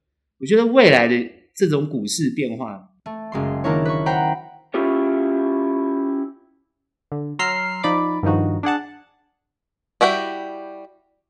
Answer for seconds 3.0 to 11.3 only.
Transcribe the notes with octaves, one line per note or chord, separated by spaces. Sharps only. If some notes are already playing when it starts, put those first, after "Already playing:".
A3
F#1 G#3 C6
D#3 A#3 D4 E4 A#4 C#5
B4 C#6
C5 F#5 G5 A#5 B5
C#4 E4 F4 G4 C#5
D3
F#3 A#5 C6 E6 F6 C7
F3 D#4 D5 B5 D6
G2 D#3 F3 D#4 F#4
D4 G#4 F#5 A5
G3 E4 F#4 G5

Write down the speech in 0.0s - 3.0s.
我觉得未来的这种股市变化。